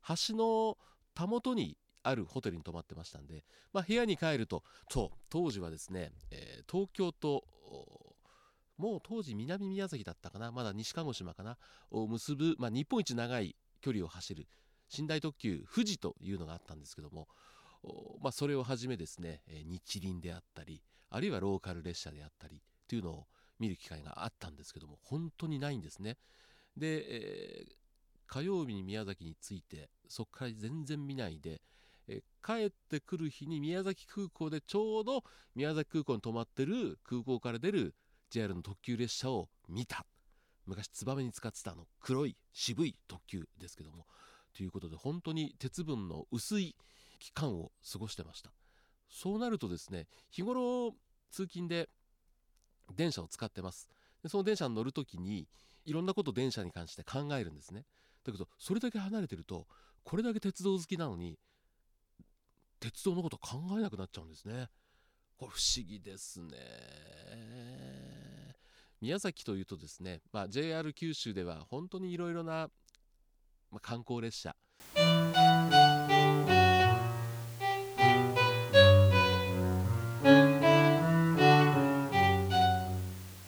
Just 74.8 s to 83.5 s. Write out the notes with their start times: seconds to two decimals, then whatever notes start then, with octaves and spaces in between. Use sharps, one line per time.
74.96 E3 D5
75.34 E3 F#5
75.71 D3 F#5
76.09 D3 G4
76.47 F#2 F#4
76.85 A#2
77.60 G4
77.98 B2 G4
78.36 A#2 B4
78.74 G2 C#5
79.11 F#2 B4
79.49 F#2
79.87 A#2
80.24 D3 C#4
80.62 D3 E4
81.00 E3
81.38 D3 F#4
81.76 C#3
82.13 F#2 G4
82.51 F#2 F#5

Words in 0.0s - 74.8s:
橋のたもとにあるホテルに泊まってましたんで、まあ、部屋に帰るとと当時はですね、えー、東京ともう当時南宮崎だったかなまだ西鹿児島かなを結ぶ、まあ、日本一長い距離を走る寝台特急富士というのがあったんですけども、まあ、それをはじめですね日輪であったりあるいはローカル列車であったりというのを見る機会があったんですけども本当にないんですね。で、えー、火曜日に宮崎に着いてそこから全然見ないで、え帰ってくる日に宮崎空港でちょうど宮崎空港に泊まってる空港から出る JR の特急列車を見た。昔ツバメに使ってたあの黒い渋い特急ですけども。ということで本当に鉄分の薄い期間を過ごしてました。そうなるとですね日頃通勤で電車を使ってます。でその電車に乗る時にいろんなこと電車に関して考えるんですね。だけどそれだけ離れてるとこれだけ鉄道好きなのに鉄道のこと考えなくなっちゃうんですね。これ不思議ですね。宮崎というとですね、まあ、JR 九州では本当にいろいろな、まあ、観光列車